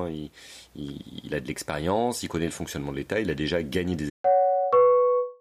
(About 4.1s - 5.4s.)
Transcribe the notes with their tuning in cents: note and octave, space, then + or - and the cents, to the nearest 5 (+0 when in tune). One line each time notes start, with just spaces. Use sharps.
C#5 +15 F#5 +0
B4 +0 C#6 +0